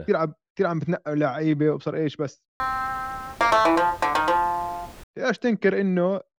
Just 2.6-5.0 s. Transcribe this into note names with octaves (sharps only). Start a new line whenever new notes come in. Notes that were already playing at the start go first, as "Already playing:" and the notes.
Already playing: C4
A#3
A3
E3
F3
D3
D#3
F3